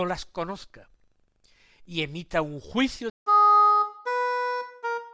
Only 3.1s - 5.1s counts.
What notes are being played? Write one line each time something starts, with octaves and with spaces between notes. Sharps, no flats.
G#4
B4
A#4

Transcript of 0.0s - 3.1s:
las conozca, y emita un juicio